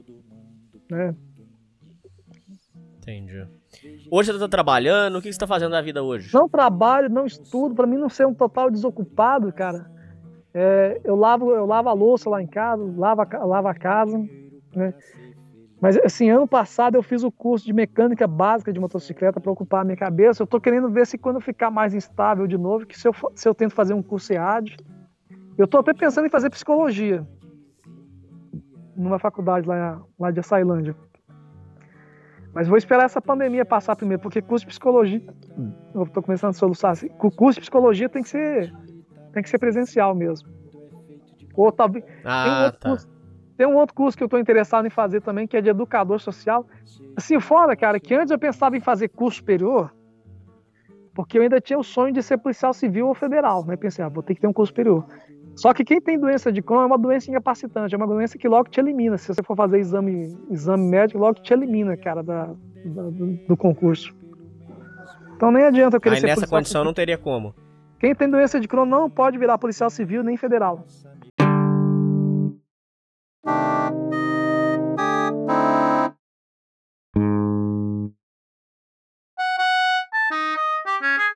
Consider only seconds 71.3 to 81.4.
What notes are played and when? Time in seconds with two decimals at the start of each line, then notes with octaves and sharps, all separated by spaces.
71.40 D3 G3
73.47 C3 D#3 A3 D4 D#4 G4
74.12 D#5
74.98 D3 A3 D4 G4 G#5 D#6
75.48 C4 D#4 E4
77.16 G#2
79.38 F#5
79.58 F#5
80.13 A5
80.31 D#4
80.57 D#5
80.86 G4
81.02 C#4
81.18 G#4